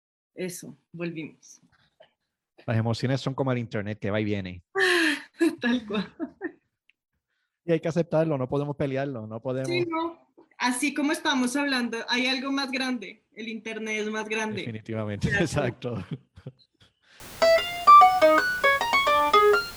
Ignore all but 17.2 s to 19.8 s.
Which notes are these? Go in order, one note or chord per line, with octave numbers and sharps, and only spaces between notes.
E5
F5
D6
F#5
D#4
F#6
C#5
A#5
C#6
D4
G#4
F6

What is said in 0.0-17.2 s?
Eso, volvimos. Las emociones son como el internet que va y viene. Tal cual. Y hay que aceptarlo, no podemos pelearlo, no podemos. Sí, no. Así como estamos hablando, hay algo más grande. El internet es más grande. Definitivamente, exacto.